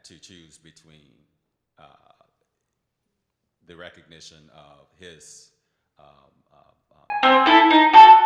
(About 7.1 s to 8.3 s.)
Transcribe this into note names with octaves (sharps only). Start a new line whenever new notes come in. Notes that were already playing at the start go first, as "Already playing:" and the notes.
Already playing: G#5
C4
E4 A4
D#4
F#4 A4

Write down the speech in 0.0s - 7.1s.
to choose between uh, the recognition of his um, uh,